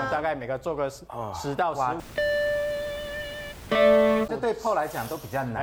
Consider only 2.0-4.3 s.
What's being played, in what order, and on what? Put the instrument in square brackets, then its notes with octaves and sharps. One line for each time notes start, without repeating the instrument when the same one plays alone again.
[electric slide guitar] D5
[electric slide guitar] A3 E5 [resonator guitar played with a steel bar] D5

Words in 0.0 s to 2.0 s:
我们大概每个做个十十到十五。